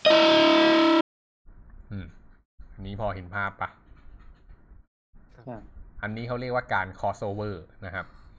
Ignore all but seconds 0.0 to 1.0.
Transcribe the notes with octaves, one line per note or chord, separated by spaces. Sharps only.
E4 D#5